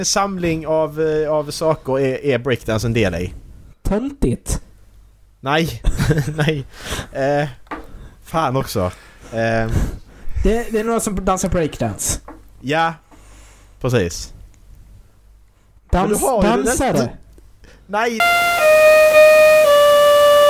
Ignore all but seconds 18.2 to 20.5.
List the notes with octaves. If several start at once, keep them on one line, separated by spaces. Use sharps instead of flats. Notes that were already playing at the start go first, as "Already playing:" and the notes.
Already playing: F5
D#5
D#5
D5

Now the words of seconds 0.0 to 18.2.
samling av, eh, av saker är, är breakdance en del i? Töntigt. Nej. Nej. Eh, fan också. Eh, Det, det är några som dansar breakdance. ja. Precis. Dans, dansare. Nej,